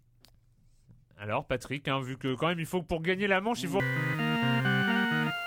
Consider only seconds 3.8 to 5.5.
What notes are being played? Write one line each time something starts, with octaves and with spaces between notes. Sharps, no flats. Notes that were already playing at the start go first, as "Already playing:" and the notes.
Already playing: C3 B4
D#3
A#3 F5
C3
G3 F#5
A#3 F5
F#5
D#3
F5